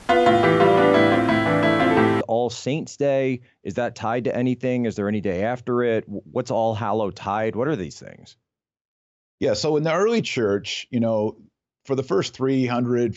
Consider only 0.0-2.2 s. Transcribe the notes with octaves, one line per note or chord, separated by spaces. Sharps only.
B3 F4
A2 F4
E3 G4
G3 F4
B3 D4
A2 E4
C4 F4
A2 E4
E3 D4
A3 E4
C4 F4
A4
A2 G4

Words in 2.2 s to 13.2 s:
All Saints Day? Is that tied to anything? Is there any day after it? What's All Hallow Tide? What are these things? Yeah, so in the early church, you know, for the first 300,